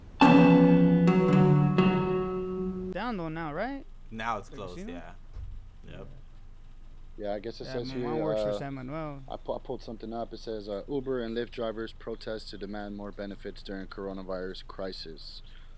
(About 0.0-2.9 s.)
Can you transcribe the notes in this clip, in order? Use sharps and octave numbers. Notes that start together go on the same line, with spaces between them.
E2 G2 F3 B3 C#4 A5
F#3
D3 F#3
F#3